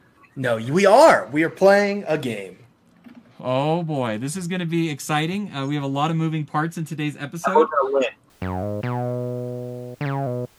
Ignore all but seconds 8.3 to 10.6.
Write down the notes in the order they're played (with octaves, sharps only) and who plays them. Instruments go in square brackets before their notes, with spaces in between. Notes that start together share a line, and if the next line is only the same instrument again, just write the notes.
[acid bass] F#2
G#2
B2
D3
C#3
B2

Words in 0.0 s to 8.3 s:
No, we are. We are playing a game. Oh boy, this is going to be exciting. Uh, we have a lot of moving parts in today's We're episode. gonna win.